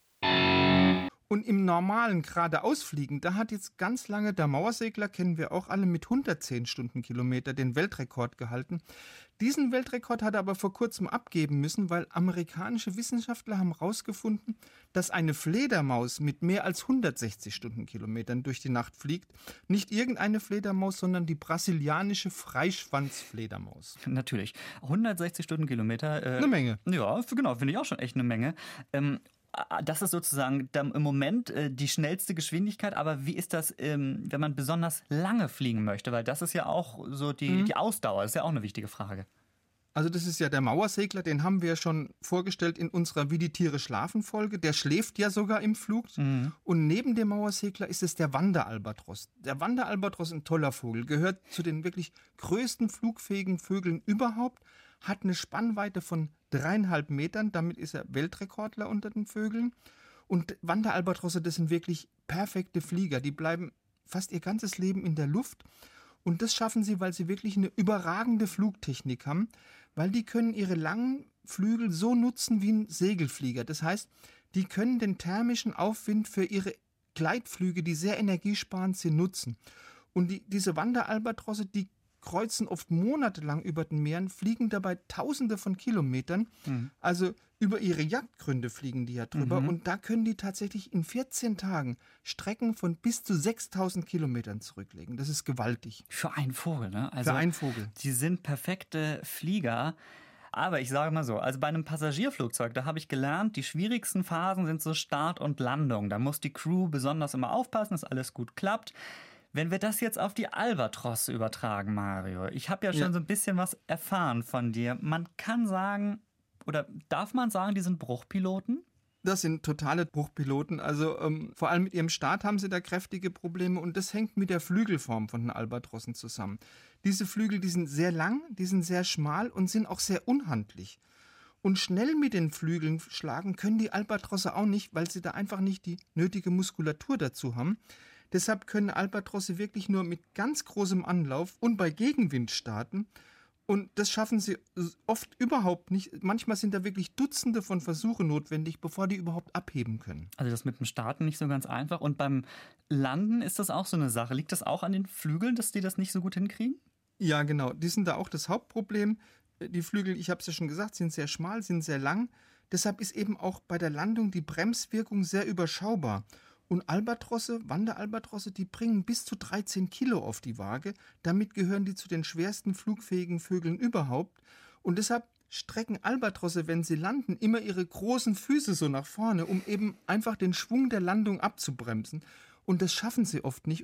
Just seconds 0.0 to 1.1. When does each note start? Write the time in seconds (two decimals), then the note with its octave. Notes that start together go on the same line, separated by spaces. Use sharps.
0.23 F#2 A5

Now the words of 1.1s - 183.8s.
Und im normalen geradeausfliegen, da hat jetzt ganz lange der Mauersegler, kennen wir auch alle, mit 110 Stundenkilometer den Weltrekord gehalten. Diesen Weltrekord hat er aber vor kurzem abgeben müssen, weil amerikanische Wissenschaftler haben herausgefunden, dass eine Fledermaus mit mehr als 160 Stundenkilometern durch die Nacht fliegt. Nicht irgendeine Fledermaus, sondern die brasilianische Freischwanzfledermaus. Natürlich. 160 Stundenkilometer. Äh, eine Menge. Ja, genau, finde ich auch schon echt eine Menge. Ähm, das ist sozusagen im Moment äh, die schnellste Geschwindigkeit, aber wie ist das, ähm, wenn man besonders lange fliegen möchte? Weil das ist ja auch so die, mhm. die Ausdauer, ist ja auch eine wichtige Frage. Also das ist ja der Mauersegler, den haben wir schon vorgestellt in unserer Wie die Tiere schlafen Folge. Der schläft ja sogar im Flug. Mhm. Und neben dem Mauersegler ist es der Wanderalbatros. Der Wanderalbatros, ein toller Vogel, gehört zu den wirklich größten flugfähigen Vögeln überhaupt, hat eine Spannweite von dreieinhalb Metern. Damit ist er Weltrekordler unter den Vögeln. Und Wanderalbatrosse, das sind wirklich perfekte Flieger. Die bleiben fast ihr ganzes Leben in der Luft. Und das schaffen sie, weil sie wirklich eine überragende Flugtechnik haben, weil die können ihre langen Flügel so nutzen wie ein Segelflieger. Das heißt, die können den thermischen Aufwind für ihre Gleitflüge, die sehr energiesparend sind, nutzen. Und die, diese Wanderalbatrosse, die kreuzen oft monatelang über den Meeren, fliegen dabei tausende von Kilometern. Mhm. Also über ihre Jagdgründe fliegen die ja drüber. Mhm. Und da können die tatsächlich in 14 Tagen Strecken von bis zu 6000 Kilometern zurücklegen. Das ist gewaltig. Für einen Vogel, ne? Also, Für einen Vogel. Die sind perfekte Flieger. Aber ich sage mal so, also bei einem Passagierflugzeug, da habe ich gelernt, die schwierigsten Phasen sind so Start und Landung. Da muss die Crew besonders immer aufpassen, dass alles gut klappt. Wenn wir das jetzt auf die Albatrosse übertragen, Mario, ich habe ja schon ja. so ein bisschen was erfahren von dir. Man kann sagen, oder darf man sagen, die sind Bruchpiloten? Das sind totale Bruchpiloten. Also ähm, vor allem mit ihrem Start haben sie da kräftige Probleme und das hängt mit der Flügelform von den Albatrossen zusammen. Diese Flügel, die sind sehr lang, die sind sehr schmal und sind auch sehr unhandlich. Und schnell mit den Flügeln schlagen können die Albatrosse auch nicht, weil sie da einfach nicht die nötige Muskulatur dazu haben. Deshalb können Albatrosse wirklich nur mit ganz großem Anlauf und bei Gegenwind starten. Und das schaffen sie oft überhaupt nicht. Manchmal sind da wirklich Dutzende von Versuchen notwendig, bevor die überhaupt abheben können. Also das mit dem Starten nicht so ganz einfach. Und beim Landen ist das auch so eine Sache. Liegt das auch an den Flügeln, dass die das nicht so gut hinkriegen? Ja, genau. Die sind da auch das Hauptproblem. Die Flügel, ich habe es ja schon gesagt, sind sehr schmal, sind sehr lang. Deshalb ist eben auch bei der Landung die Bremswirkung sehr überschaubar. Und Albatrosse, Wanderalbatrosse, die bringen bis zu 13 Kilo auf die Waage. Damit gehören die zu den schwersten flugfähigen Vögeln überhaupt. Und deshalb strecken Albatrosse, wenn sie landen, immer ihre großen Füße so nach vorne, um eben einfach den Schwung der Landung abzubremsen. Und das schaffen sie oft nicht.